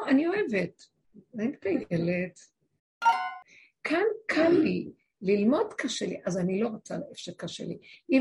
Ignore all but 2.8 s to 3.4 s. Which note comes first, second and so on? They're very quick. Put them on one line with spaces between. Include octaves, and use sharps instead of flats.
F6 A#5 F#5 C6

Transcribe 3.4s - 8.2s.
כאן קל לי, ללמוד קשה לי, אז אני לא רוצה איפה שקשה לי. היא